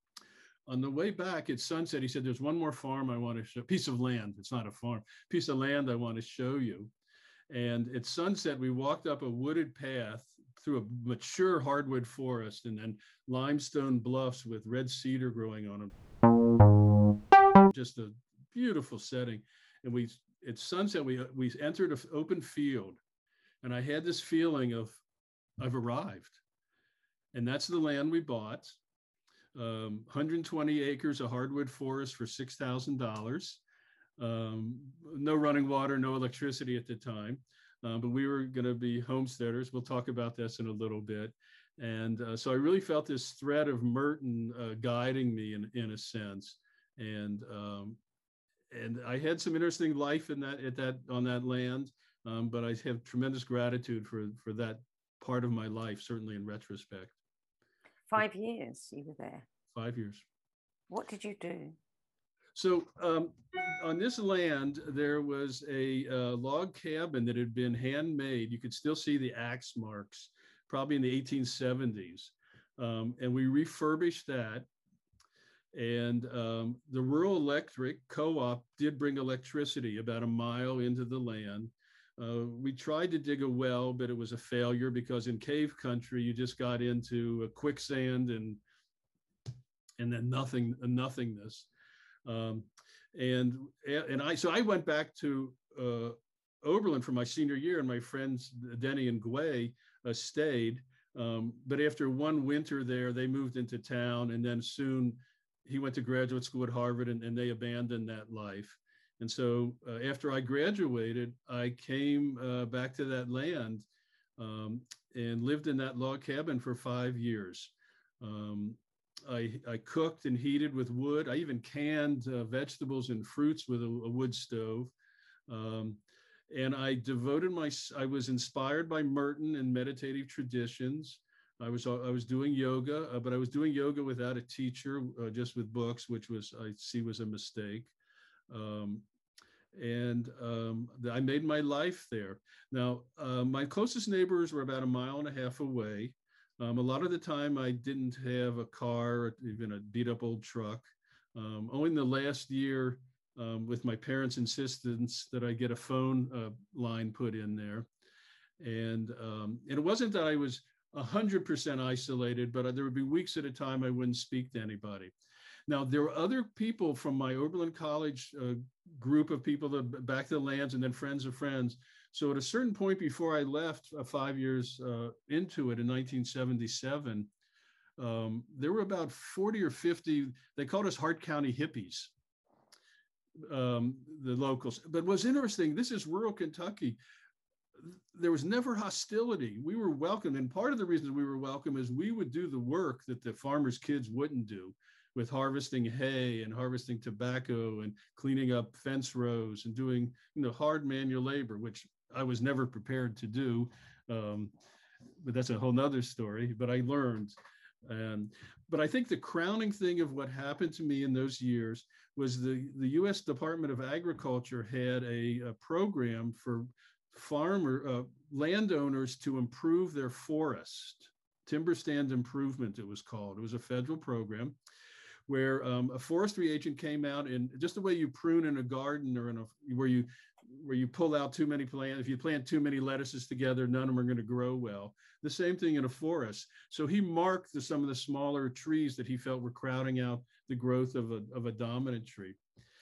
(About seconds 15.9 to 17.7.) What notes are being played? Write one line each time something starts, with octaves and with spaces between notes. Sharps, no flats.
A#2
G#2
G4
G3